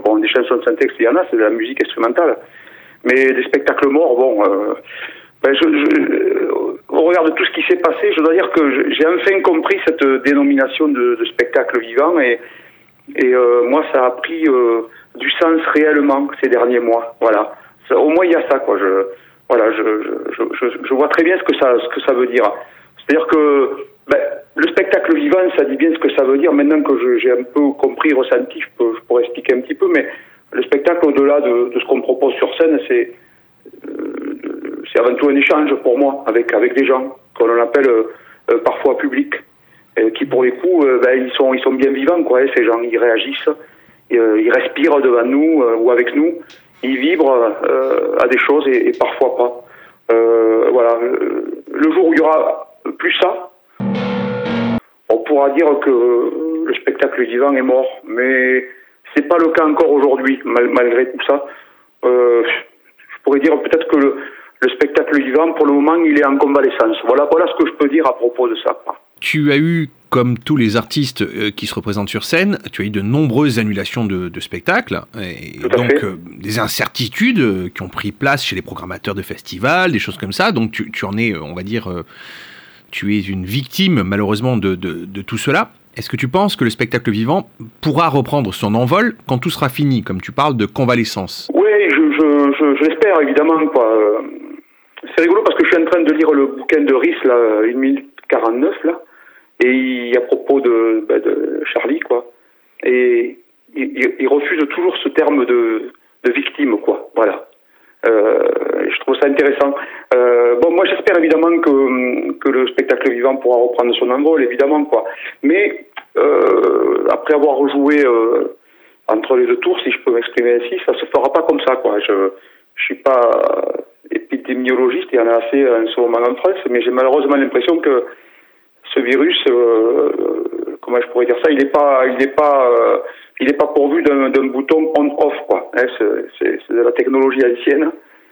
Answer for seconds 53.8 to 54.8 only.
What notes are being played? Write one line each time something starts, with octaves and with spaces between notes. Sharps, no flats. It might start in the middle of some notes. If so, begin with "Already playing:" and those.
Already playing: B2 G3 A#3
A4 B4
A#2 F#3 A#3 D#4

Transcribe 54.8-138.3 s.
on pourra dire que le spectacle vivant est mort, mais c'est pas le cas encore aujourd'hui, mal- malgré tout ça. Euh, je pourrais dire peut-être que le, le spectacle vivant, pour le moment, il est en convalescence. Voilà, voilà ce que je peux dire à propos de ça. Tu as eu, comme tous les artistes euh, qui se représentent sur scène, tu as eu de nombreuses annulations de, de spectacles, et donc euh, des incertitudes qui ont pris place chez les programmateurs de festivals, des choses comme ça. Donc tu, tu en es, on va dire, tu es une victime malheureusement de, de- de tout cela. Est-ce que tu penses que le spectacle vivant pourra reprendre son envol quand tout sera fini, comme tu parles de convalescence? Oui, je, je, évidemment. Quoi. C'est rigolo parce que je suis en train de lire le bouquin de Riss, là, 1 minute 49, là, et à propos de, bah, de Charlie, quoi. Et il- il refuse toujours ce terme de, de victime, quoi. Voilà. Euh, je trouve ça intéressant. Euh, bon, moi j'espère évidemment que, que le spectacle vivant pourra reprendre son envol, évidemment, quoi. Mais euh, après avoir rejoué entre les deux tours, si je peux m'exprimer ainsi, ça se fera pas comme ça, quoi. Je je suis pas épidémiologiste, il y en a assez en ce moment en France, mais j'ai malheureusement l'impression que ce virus, comment je pourrais dire ça, il n'est pas, il n'est pas, il n'est pas pourvu d'un bouton on/off, quoi. Hein, c'est de la technologie ancienne.